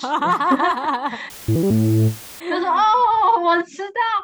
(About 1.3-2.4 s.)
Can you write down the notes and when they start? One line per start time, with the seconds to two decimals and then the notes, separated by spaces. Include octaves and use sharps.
1.48 A2
1.56 E3
1.63 G3
1.70 A2